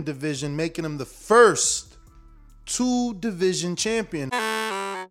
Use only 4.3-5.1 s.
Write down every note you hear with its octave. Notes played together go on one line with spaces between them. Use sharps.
B3
A3
G3
F#3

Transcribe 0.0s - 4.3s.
division, making him the first two division champion.